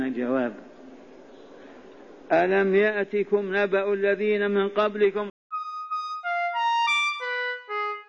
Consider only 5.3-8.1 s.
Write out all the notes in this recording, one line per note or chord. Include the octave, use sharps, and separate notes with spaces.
D#6
D#6
F5
A#5
D6
B4
G#4